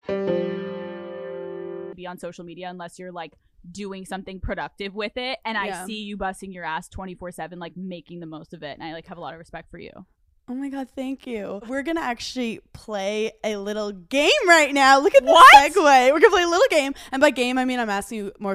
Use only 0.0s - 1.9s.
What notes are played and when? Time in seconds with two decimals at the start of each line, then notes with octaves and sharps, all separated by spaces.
0.09 G3
0.27 F3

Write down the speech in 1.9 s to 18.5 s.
be on social media unless you're, like, doing something productive with it. And Yeah. I see you busting your ass 24 7, like, making the most of it. And I, like, have a lot of respect for you. Oh my god, thank you. We're gonna actually play a little game right now. Look at the What? segue. We're gonna play a little game, and by game I mean I'm asking you more